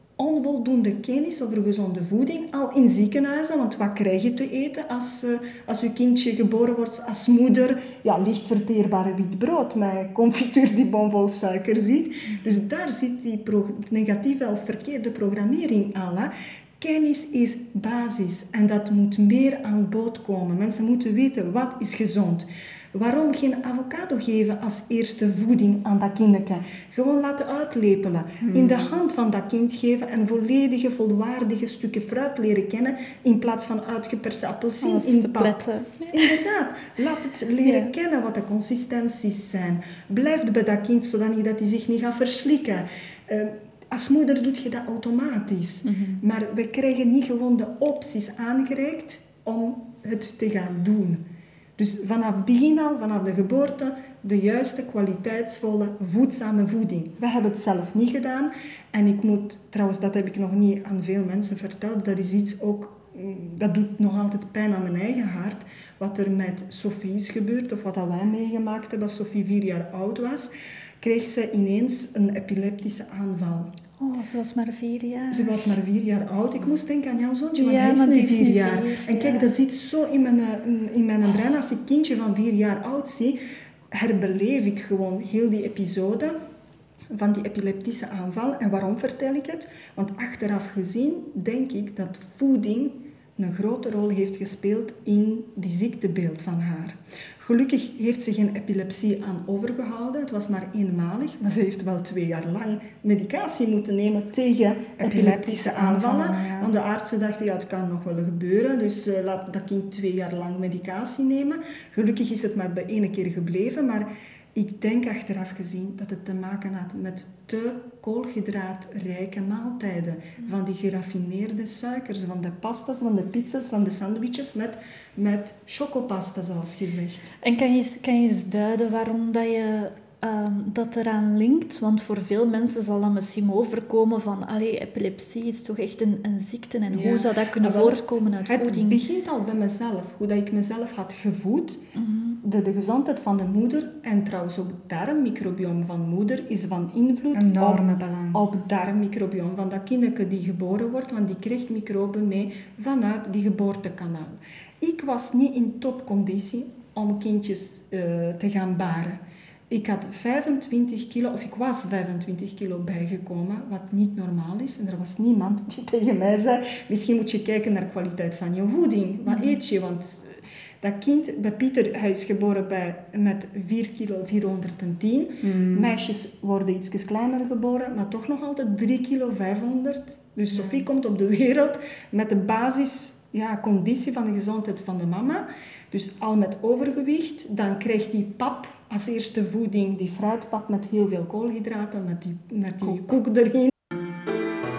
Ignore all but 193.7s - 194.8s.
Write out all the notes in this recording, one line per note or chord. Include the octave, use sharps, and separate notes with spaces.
F3
A3 E4 G4
B2